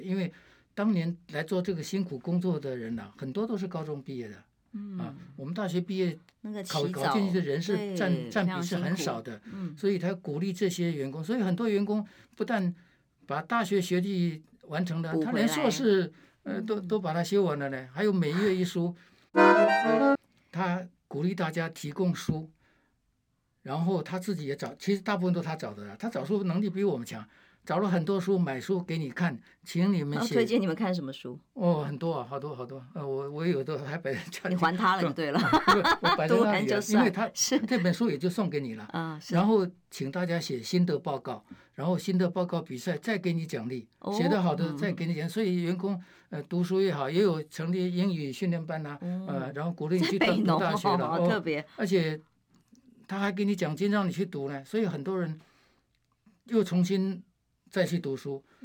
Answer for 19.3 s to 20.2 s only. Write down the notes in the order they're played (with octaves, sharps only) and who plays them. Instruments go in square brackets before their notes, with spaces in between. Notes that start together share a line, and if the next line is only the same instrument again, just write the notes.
[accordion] G3 D#4 F4 B4
G#3 E5
G5 A#5
D#3 A3 A#3
C#4